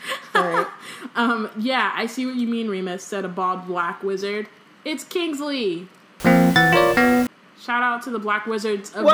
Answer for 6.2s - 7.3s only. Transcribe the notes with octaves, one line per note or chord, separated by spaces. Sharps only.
F3 A#3 C4
E3 F#5 A6
F4 A#4 C#5 D5
B3